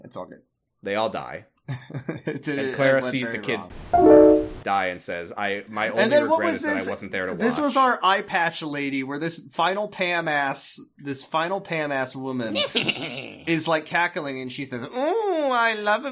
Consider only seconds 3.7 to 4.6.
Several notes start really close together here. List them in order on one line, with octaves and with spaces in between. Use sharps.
F5 F#4 D#4 A4 D5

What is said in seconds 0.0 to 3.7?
It's all good. They all die, It and Clara sees the kids wrong.